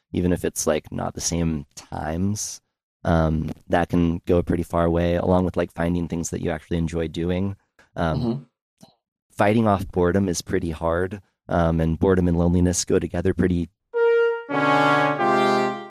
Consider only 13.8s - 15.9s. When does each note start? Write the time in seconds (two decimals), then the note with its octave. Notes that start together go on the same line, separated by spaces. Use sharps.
13.95 A#4
14.51 B2 D3 C#4
15.19 C3 G#3 F4 G4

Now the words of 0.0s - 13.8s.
even if it's like not the same times. Um, that can go a pretty far way, along with like finding things that you actually enjoy doing. Um, mm-hmm. Fighting off boredom is pretty hard, um, and boredom and loneliness go together pretty